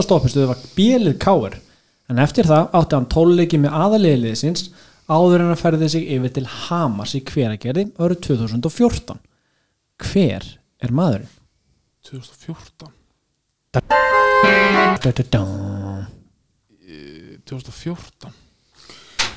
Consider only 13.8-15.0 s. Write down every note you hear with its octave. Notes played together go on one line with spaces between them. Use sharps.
C5 D5 D#5 A5 C6 F6
G#4 C6
G3 F#4 E5
E4 F#4 E5